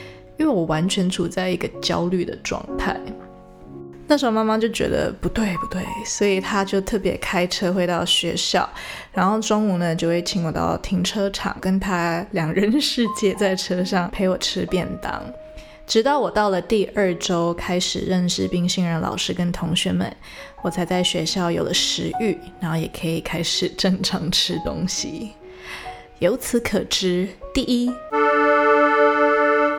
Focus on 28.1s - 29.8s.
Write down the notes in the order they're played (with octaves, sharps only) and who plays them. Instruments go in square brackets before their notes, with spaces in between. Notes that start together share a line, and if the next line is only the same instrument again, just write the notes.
[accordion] D4 A4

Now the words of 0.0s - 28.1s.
因为我完全处在一个焦虑的状态。那时候妈妈就觉得不对不对，所以她就特别开车回到学校，然后中午呢就会请我到停车场，跟她两人世界在车上陪我吃便当，直到我到了第二周开始认识并信任老师跟同学们，我才在学校有了食欲，然后也可以开始正常吃东西。由此可知，第一，